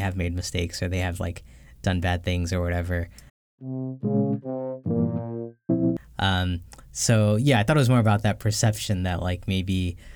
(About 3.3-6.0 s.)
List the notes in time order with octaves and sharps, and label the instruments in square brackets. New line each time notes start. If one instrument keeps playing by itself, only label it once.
[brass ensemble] C3
[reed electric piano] A#2 G#3 C#4 [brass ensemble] C#3
[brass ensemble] C3
[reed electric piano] G2 E3 A#3 [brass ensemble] A#2
[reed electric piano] C2 A#2 F3 C4 E4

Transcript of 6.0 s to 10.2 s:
Um, so yeah, I thought it was more about that perception that like maybe